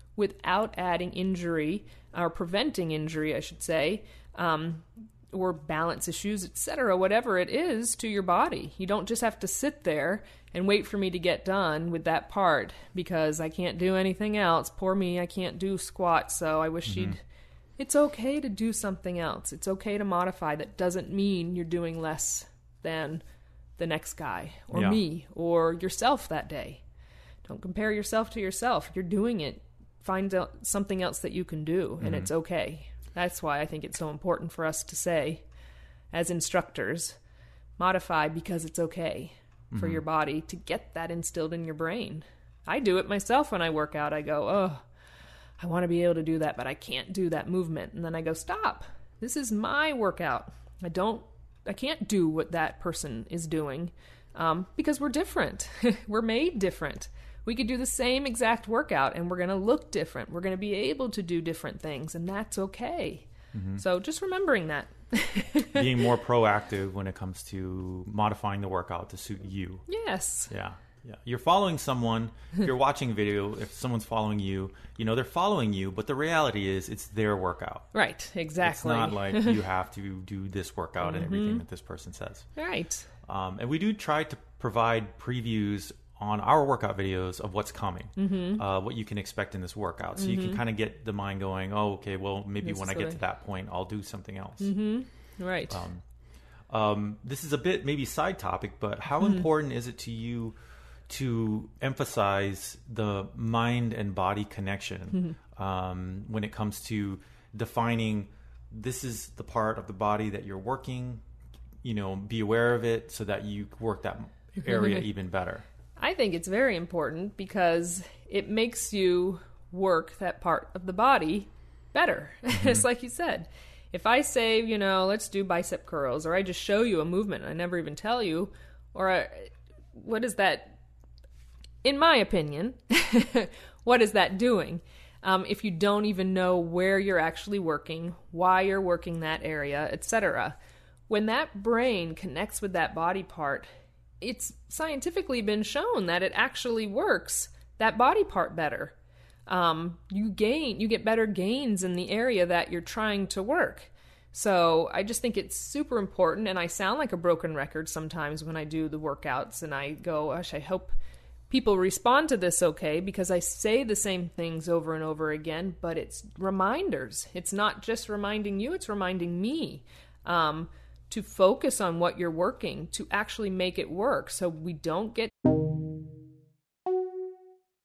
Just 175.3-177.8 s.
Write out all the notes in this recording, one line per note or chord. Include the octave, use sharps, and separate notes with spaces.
F2 C3 D#3
F#4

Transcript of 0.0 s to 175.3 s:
without adding injury or preventing injury, I should say, um, or balance issues, etc., whatever it is to your body. You don't just have to sit there and wait for me to get done with that part because I can't do anything else. Poor me, I can't do squats, so I wish she'd. It's okay to do something else. It's okay to modify. That doesn't mean you're doing less than the next guy or Yeah. me or yourself that day. Don't compare yourself to yourself. You're doing it. Find out something else that you can do, and mm-hmm. it's okay. That's why I think it's so important for us to say, as instructors, modify because it's okay for mm-hmm. your body to get that instilled in your brain. I do it myself when I work out. I go, oh, I want to be able to do that, but I can't do that movement. And then I go, stop. This is my workout. I don't, I can't do what that person is doing um, because we're different. we're made different. We could do the same exact workout and we're going to look different. We're going to be able to do different things, and that's okay. So just remembering that. Being more proactive when it comes to modifying the workout to suit you. yes. Yeah. Yeah. You're following someone, you're watching a video, if someone's following you, you know, they're following you, but the reality is it's their workout. Right. Exactly. It's not like you have to do this workout and everything that this person says. right. Um, and we do try to provide previews on our workout videos of what's coming, Mm-hmm. uh, what you can expect in this workout. So you can kind of get the mind going, oh, okay, well, maybe This when I get to that point, I'll do something else. Right. Um, this is a bit maybe side topic, but how Mm-hmm. important is it to you to emphasize the mind and body connection Mm-hmm. um, when it comes to defining this is the part of the body that you're working? You know, be aware of it so that you work that area even better. I think it's very important because it makes you work that part of the body better. it's like you said. If I say, you know, let's do bicep curls, or I just show you a movement, I never even tell you, or I, what is that? In my opinion, what is that doing? Um, if you don't even know where you're actually working, why you're working that area, etc. When that brain connects with that body part, it's scientifically been shown that it actually works that body part better. Um, you gain, you get better gains in the area that you're trying to work. So I just think it's super important, and I sound like a broken record sometimes when I do the workouts, and I go, "Gosh, I hope people respond to this okay," because I say the same things over and over again, but it's reminders. It's not just reminding you; it's reminding me. Um, to focus on what you're working to actually make it work so we don't get